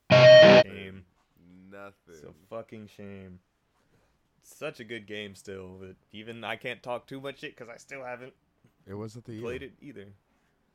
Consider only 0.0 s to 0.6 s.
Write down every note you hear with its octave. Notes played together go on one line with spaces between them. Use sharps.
C3 D#5
E3 G3 B3